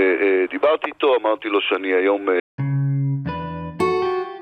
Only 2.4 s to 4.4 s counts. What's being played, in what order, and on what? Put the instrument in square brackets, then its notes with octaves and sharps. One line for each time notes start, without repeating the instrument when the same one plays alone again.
[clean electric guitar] C#3
E2 D4 B4
[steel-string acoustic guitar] F#4 [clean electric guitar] A4
[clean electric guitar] F4 G4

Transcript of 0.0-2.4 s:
אה, דיברתי איתו, אמרתי לו שאני היום